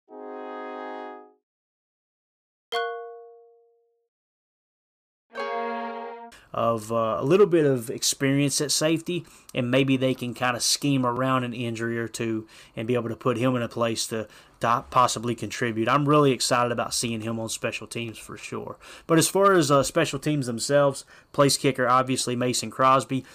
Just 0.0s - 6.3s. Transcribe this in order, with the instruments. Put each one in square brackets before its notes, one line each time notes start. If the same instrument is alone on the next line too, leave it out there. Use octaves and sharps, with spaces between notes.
[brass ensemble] C4 D#4 F#4 G#4
[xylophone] A#4 F5 C#6 F#6
[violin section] A#3 [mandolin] G#4 C#5 G5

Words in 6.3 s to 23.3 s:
of uh, a little bit of experience at safety, and maybe they can kind of scheme around an injury or two and be able to put him in a place to, to possibly contribute. I'm really excited about seeing him on special teams for sure. But as far as uh, special teams themselves, place kicker obviously Mason Crosby.